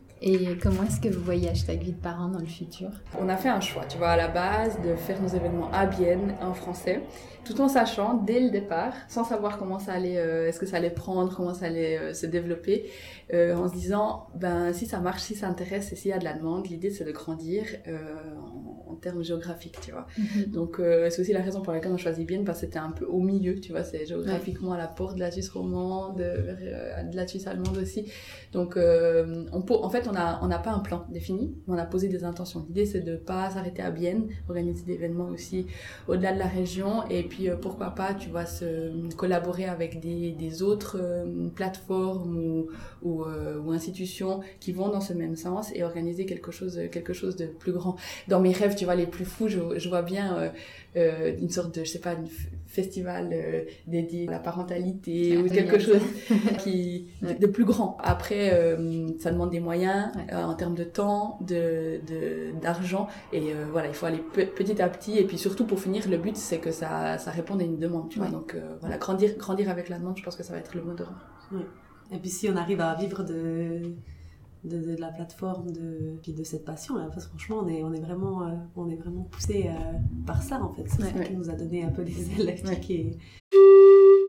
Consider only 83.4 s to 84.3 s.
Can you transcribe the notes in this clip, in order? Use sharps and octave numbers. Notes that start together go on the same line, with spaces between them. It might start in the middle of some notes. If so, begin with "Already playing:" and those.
G4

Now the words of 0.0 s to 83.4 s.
Et comment est-ce que vous voyez hashtag vie de parents dans le futur? On a fait un choix, tu vois, à la base, de faire nos événements à Bienne, en français, tout en sachant, dès le départ, sans savoir comment ça allait, euh, est-ce que ça allait prendre, comment ça allait euh, se développer, euh, en se disant, ben, si ça marche, si ça intéresse et s'il y a de la demande, l'idée c'est de grandir euh, en, en termes géographiques, tu vois. Donc euh, c'est aussi la raison pour laquelle on a choisi Bienne, parce que c'était un peu au milieu, tu vois, c'est géographiquement à la porte de la Suisse romande, euh, de la Suisse allemande aussi. Donc euh, on peut, en fait, on on n'a pas un plan défini, mais on a posé des intentions. L'idée c'est de pas s'arrêter à Bienne, organiser des événements aussi au-delà de la région, et puis euh, pourquoi pas, tu vois, se collaborer avec des, des autres euh, plateformes ou ou, euh, ou institutions qui vont dans ce même sens et organiser quelque chose quelque chose de plus grand. Dans mes rêves, tu vois, les plus fous, je, je vois bien une sorte de, je sais pas, une f- festival dédié à la parentalité ou quelque chose qui de, Ouais. de plus grand. Après, ça demande des moyens Ouais. euh, en termes de temps, de de- d'argent et euh, voilà, il faut aller pe- petit à petit et puis surtout pour finir, le but c'est que ça ça réponde à une demande, tu vois. Ouais. Donc euh, voilà, grandir grandir avec la demande, je pense que ça va être le mot d'ordre. Et puis si on arrive à vivre de, de, de, de la plateforme, de, puis de cette passion, là, parce que franchement, on est, on est vraiment, on est vraiment poussé par ça, en fait. C'est Ouais. ça qui nous a donné un peu des ailes. Ouais. qui est-